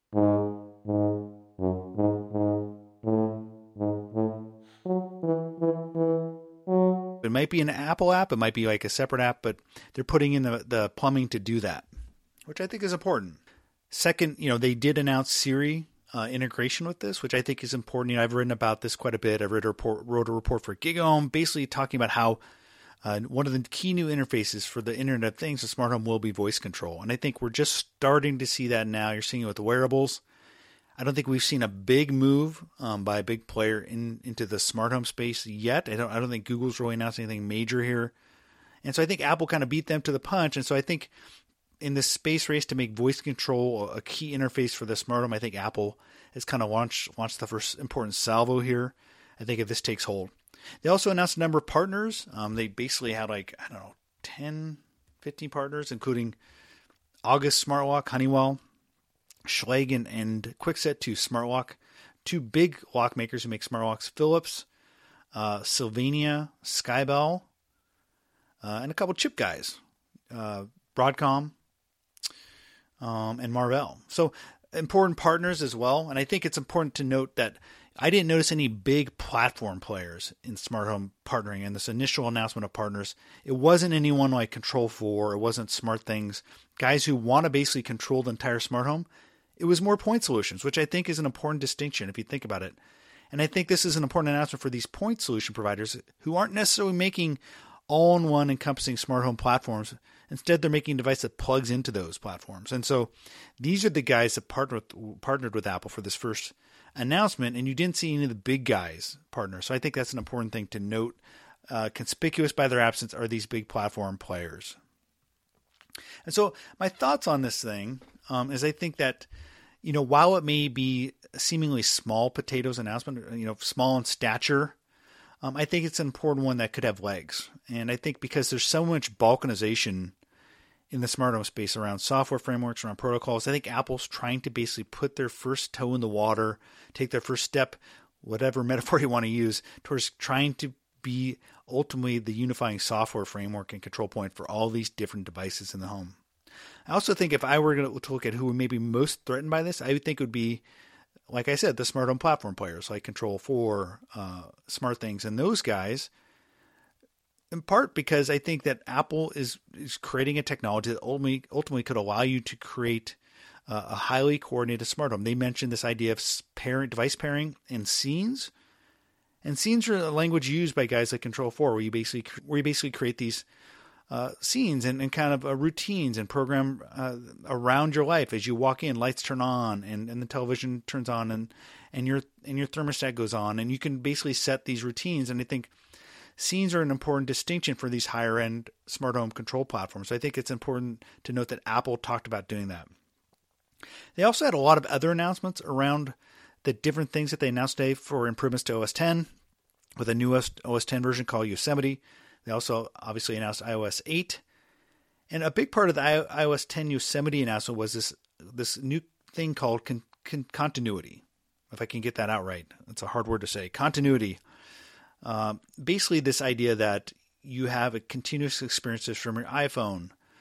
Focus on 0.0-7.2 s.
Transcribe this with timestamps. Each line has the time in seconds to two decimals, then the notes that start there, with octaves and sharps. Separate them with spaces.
0.14 G#2
0.86 G#2
1.59 F#2
1.96 G#2
2.32 G#2
3.04 A2
3.78 G#2
4.14 A2
4.86 F#3
5.23 E3
5.59 E3
5.95 E3
6.68 F#3